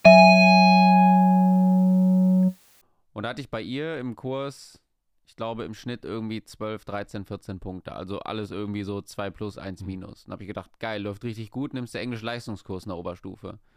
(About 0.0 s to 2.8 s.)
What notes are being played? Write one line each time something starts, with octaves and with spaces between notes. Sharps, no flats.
F#3 E5 G#5